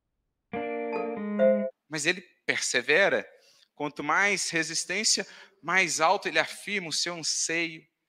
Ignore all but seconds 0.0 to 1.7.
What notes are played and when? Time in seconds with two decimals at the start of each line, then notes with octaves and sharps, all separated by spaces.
0.53 A#3 D4
0.93 A4 A5
1.17 G#3
1.39 C5 E5